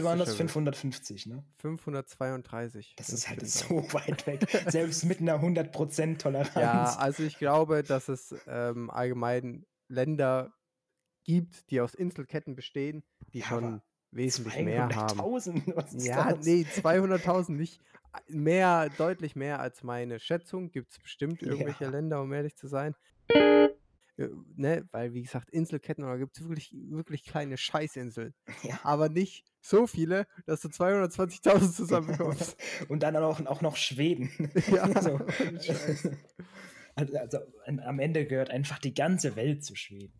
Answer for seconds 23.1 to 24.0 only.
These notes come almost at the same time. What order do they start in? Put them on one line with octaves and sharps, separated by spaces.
A#4 D4 G#4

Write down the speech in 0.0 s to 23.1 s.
Wie viel waren das? 550, ne? 532. Das ist halt so weit weg. Selbst mit einer 100% Toleranz. Ja, also ich glaube, dass es ähm, allgemein Länder gibt, die aus Inselketten bestehen, die schon wesentlich mehr haben. Was ist ja, das? nee, 200.000 nicht. Mehr, deutlich mehr als meine Schätzung. Gibt es bestimmt irgendwelche Ja. Länder, um ehrlich zu sein.